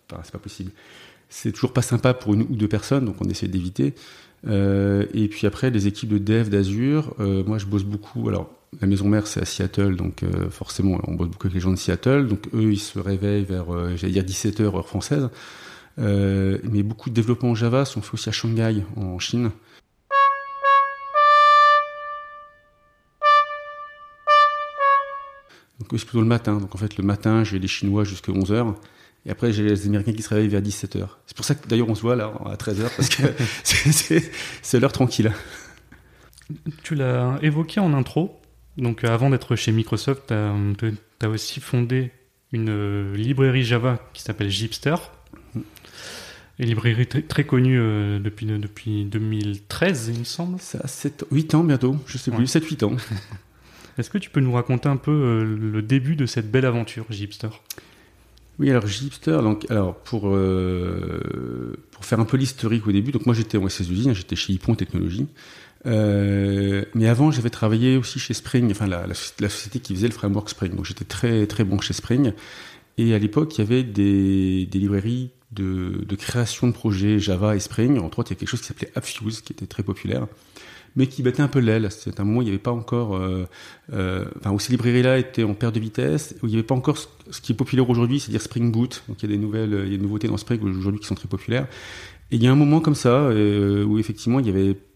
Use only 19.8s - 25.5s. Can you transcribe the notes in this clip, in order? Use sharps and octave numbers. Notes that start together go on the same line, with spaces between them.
C#5
C#5
D5
D5
D5
C#5